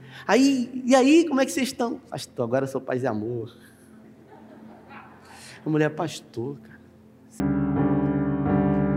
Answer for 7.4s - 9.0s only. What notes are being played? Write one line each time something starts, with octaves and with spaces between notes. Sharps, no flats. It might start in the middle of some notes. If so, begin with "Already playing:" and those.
Already playing: D2 C#3 G3
D2 C#3 G3
D2 C#3 G3